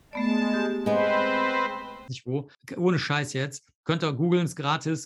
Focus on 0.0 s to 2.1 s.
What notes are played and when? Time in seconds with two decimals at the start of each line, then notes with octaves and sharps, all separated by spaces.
0.13 G#3 A3 B3 D5 A5
0.54 G4
0.86 G#3 B3 C4 B4 C5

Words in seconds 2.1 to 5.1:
nicht wo. Ohne Scheiß jetzt. Könnt ihr googeln, ist gratis.